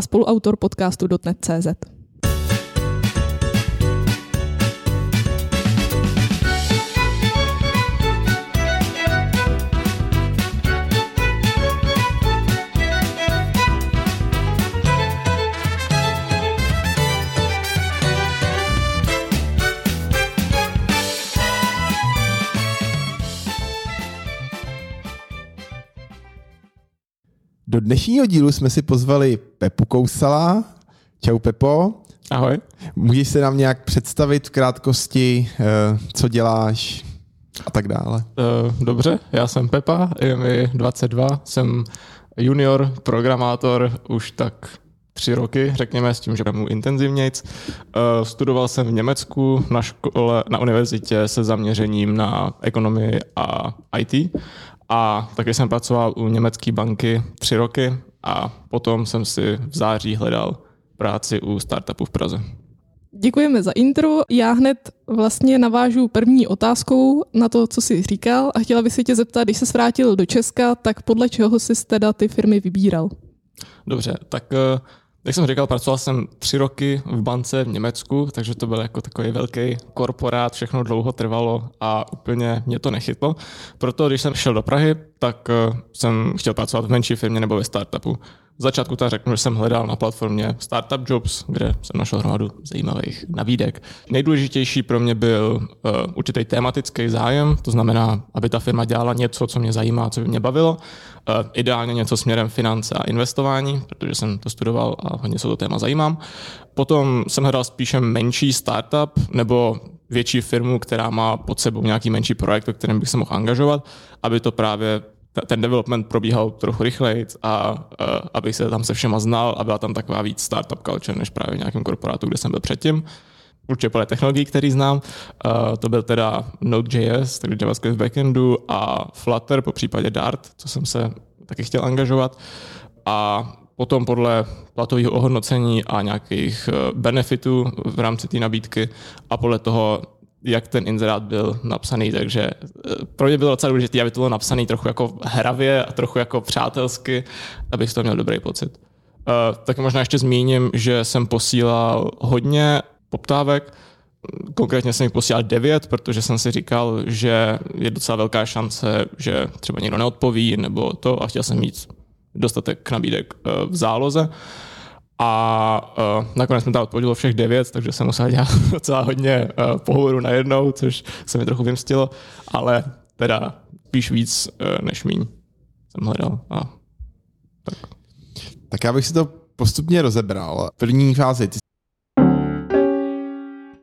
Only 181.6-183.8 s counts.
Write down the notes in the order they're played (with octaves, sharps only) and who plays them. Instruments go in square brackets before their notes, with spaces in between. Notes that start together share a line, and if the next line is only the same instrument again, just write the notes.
[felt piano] D2 [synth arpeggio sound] F#3 C4
[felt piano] C#4 G4